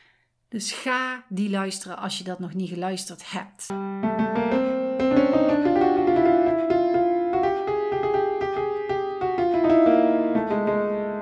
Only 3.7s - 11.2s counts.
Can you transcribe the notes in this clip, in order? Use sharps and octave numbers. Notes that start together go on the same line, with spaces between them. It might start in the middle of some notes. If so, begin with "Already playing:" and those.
Already playing: G3
A3
A3
A#3
C4
C4
D4
C#4
D#4
D4
F4
G4
F#4
F#4
F4
E4
F4
E4
F4
F4
F#4
G4
G#4
G4
G#4
G4
G4
G#4
G4
F#4
F4
E4
D#4
E4
A#3
A3
G#3
G#3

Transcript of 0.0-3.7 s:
Dus ga die luisteren als je dat nog niet geluisterd hebt.